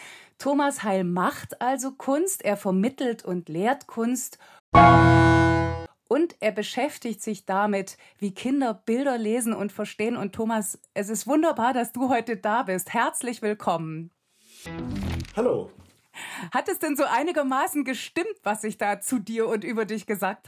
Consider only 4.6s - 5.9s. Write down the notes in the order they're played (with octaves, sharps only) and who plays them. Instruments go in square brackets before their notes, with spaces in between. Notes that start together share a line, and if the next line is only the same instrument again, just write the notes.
[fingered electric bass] F2 B2 F3 [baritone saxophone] E3 [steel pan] F5 G#5 C#6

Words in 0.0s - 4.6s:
Thomas Heil macht also Kunst, er vermittelt und lehrt Kunst